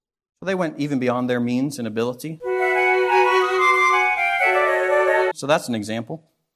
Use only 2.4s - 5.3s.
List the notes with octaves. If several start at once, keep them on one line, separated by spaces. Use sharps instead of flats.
F#4 B4
E5 F#5
F#5 G#5
B5
G#5 A#5
B5 C#6
C#6 D#6
C6 D6
C6 D6
F#5 G#5
F5 G5
F#4 A4 C#5 E5 F#5
D5 E5
C#5 D#5
C#5
D5
C#5 D#5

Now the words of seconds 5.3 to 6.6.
So that's an example.